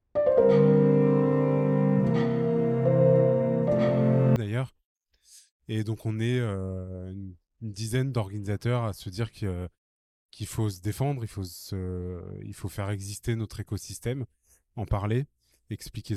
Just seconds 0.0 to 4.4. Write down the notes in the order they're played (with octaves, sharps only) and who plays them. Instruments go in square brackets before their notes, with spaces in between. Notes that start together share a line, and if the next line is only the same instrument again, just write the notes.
[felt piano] D5
C5
[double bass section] D3 G3 C4 [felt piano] A#4
[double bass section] C3 E3 A#3
[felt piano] C5
[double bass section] C3 F3 A3 [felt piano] D5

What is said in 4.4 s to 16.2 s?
d'ailleurs. Et donc on est euh, une, dizaine d'organisateurs à se dire qu'il faut se défendre, il faut se, il faut faire exister notre écosystème, en parler, expliquer